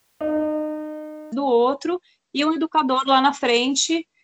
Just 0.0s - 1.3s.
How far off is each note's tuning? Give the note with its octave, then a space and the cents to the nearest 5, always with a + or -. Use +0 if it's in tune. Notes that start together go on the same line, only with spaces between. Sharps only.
D#4 -30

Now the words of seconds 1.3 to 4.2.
do outro, e um educador lá na frente